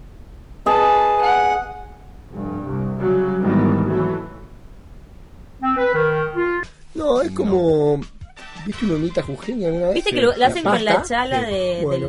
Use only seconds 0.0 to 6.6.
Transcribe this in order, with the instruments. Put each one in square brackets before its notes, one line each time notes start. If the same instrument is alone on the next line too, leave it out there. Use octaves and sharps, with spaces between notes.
[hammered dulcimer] G#4 D#5 [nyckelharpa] B4 A5
[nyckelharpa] F#5
[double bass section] F1 G2
C2
C#3 F#3 G3
G#1 G#2 D#3 E3 G3 B3
E3 F#3 A3
[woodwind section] C4
B4
D#3
F4